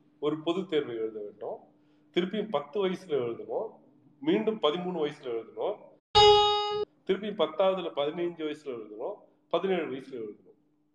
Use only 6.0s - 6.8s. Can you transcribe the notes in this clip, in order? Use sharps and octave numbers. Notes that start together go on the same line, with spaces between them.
G#4